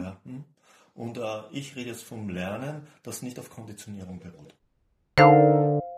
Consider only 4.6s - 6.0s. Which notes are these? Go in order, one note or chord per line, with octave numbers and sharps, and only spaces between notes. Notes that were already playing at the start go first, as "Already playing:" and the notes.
D3 D#4 A4 A#4 C5 F5